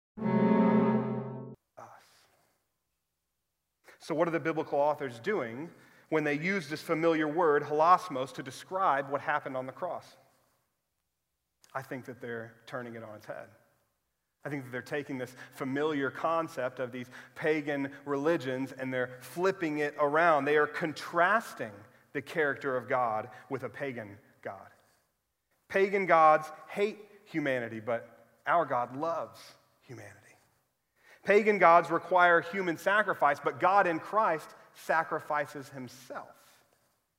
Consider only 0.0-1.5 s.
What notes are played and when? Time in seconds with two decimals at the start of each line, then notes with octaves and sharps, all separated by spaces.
0.21 C3 F#3 G#3 A3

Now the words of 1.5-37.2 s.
us. So, what are the biblical authors doing when they use this familiar word, hilasmos, to describe what happened on the cross? I think that they're turning it on its head. I think that they're taking this familiar concept of these pagan religions and they're flipping it around. They are contrasting the character of God with a pagan God. Pagan gods hate humanity, but our God loves humanity. Pagan gods require human sacrifice, but God in Christ sacrifices himself.